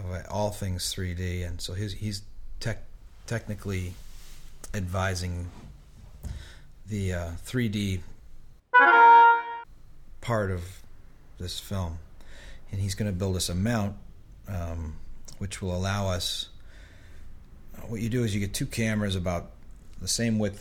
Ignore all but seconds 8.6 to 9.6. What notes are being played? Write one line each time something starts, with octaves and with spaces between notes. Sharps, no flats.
B4
C#4
F4
A#4